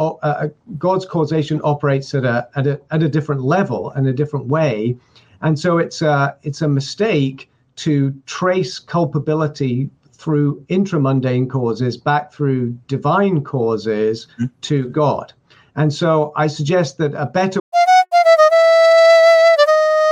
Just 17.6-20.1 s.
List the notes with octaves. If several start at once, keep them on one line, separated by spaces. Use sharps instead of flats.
F5
F#5
F5
E5
D#5
E5
D5
D#5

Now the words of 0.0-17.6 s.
uh, uh, God's causation operates at a, at a at a different level and a different way, and so it's a it's a mistake to trace culpability through intramundane causes back through divine causes mm-hmm. to God. And so I suggest that a better